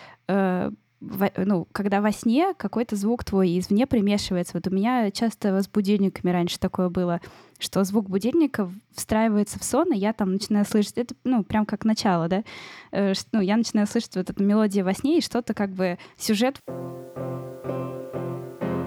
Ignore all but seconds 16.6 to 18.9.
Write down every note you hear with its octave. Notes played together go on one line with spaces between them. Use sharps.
C3 F3 C4
C3 F3 C4
C3 F3 C4
C3 F3 C4
F2 C3 F3 G#3 C4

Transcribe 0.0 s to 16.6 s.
э, ну, когда во сне какой-то звук твой извне примешивается. Вот у меня часто с будильниками раньше такое было, что звук будильника встраивается в сон, и я там начинаю слышать, это, ну, прям как начало, да, э, ну, я начинаю слышать вот эту мелодию во сне, и что-то как бы сюжет